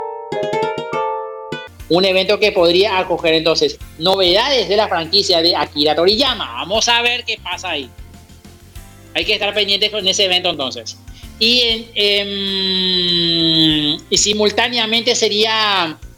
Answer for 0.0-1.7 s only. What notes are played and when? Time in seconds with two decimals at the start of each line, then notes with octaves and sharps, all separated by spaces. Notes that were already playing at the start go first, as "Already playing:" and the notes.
Already playing: A4 A#4 D5 G5 A#5
0.32 G4 G#4 C5 D#5
0.43 G#4
0.53 A4
0.62 A#4
0.78 A#4
0.92 A4 C5 E5 A5 D6
1.52 B4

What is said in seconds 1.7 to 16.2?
un evento que podría acoger entonces novedades de la franquicia de Akira Toriyama. Vamos a ver qué pasa ahí. Hay que estar pendientes con ese evento entonces. Y, em, y simultáneamente sería